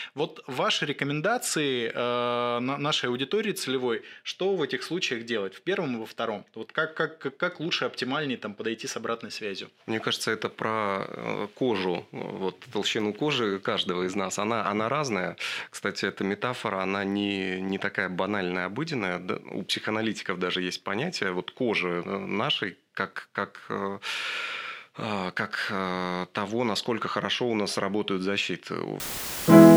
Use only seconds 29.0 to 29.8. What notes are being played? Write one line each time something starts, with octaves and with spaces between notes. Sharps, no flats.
E3 G#3 B3 E4